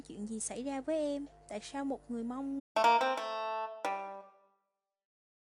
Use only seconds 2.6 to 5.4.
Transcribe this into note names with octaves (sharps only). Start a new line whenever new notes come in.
A3
A#3
C4
A3
G3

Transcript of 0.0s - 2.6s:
chuyện gì xảy ra với em. Tại sao một người mong